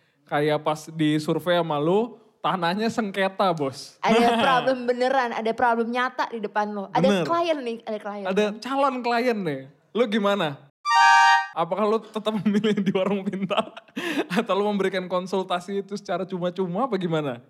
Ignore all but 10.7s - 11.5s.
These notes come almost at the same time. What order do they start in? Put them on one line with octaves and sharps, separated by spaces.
D6 A#5 G5 G#5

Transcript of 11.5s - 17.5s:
Apakah lu tetap memilih di warung pintar? Atau lu memberikan konsultasi itu secara cuma-cuma apa gimana?